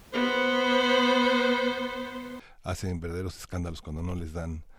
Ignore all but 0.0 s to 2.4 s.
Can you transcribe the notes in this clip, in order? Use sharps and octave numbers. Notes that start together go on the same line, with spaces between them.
B3 C5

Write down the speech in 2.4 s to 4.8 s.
hacen verdaderos escándalos cuando no les dan